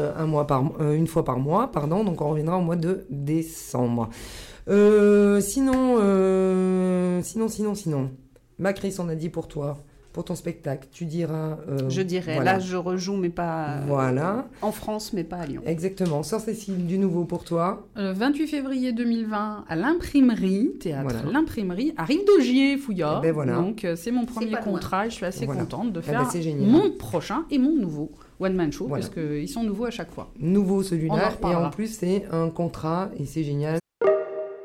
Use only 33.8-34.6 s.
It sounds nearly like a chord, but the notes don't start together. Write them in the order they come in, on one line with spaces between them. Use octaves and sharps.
A#4 G4 D#5